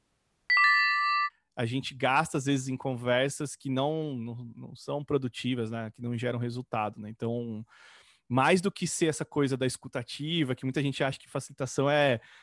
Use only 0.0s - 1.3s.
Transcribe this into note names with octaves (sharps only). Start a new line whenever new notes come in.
B6
D6
A6